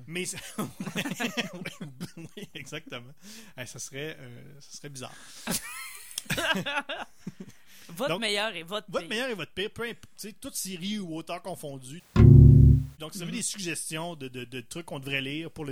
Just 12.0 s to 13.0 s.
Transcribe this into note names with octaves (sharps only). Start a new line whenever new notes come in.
D1 C#2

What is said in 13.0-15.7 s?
Donc, si vous avez des suggestions de, de- de trucs qu'on devrait lire pour le